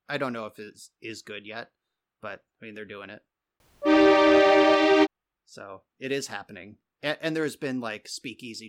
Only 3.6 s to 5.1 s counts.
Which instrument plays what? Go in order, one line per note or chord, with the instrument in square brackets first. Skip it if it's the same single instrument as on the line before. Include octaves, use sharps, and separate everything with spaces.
[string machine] D#4 G4 [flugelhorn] D5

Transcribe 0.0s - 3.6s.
I don't know if is is good yet, but I mean they're doing it.